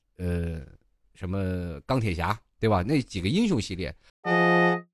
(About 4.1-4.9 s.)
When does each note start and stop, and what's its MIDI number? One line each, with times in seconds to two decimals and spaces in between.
4.26 4.74 53
4.26 4.73 68
4.26 4.72 75
4.26 4.73 78
4.26 4.73 81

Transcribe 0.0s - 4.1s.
呃什么钢铁侠。对吧？那几个英雄系列，